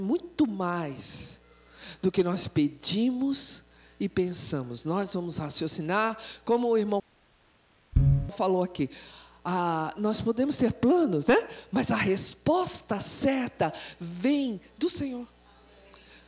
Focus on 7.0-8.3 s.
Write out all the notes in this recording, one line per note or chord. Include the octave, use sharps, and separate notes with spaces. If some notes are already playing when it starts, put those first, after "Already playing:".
C#3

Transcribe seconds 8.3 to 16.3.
falou aqui. ah, nós podemos ter planos, né? Mas a resposta certa vem do Senhor.